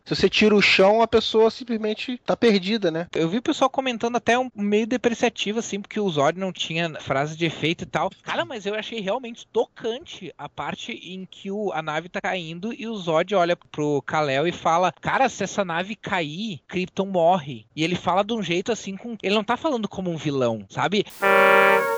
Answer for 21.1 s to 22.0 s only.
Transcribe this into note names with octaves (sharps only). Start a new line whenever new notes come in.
G3 A#4 C#5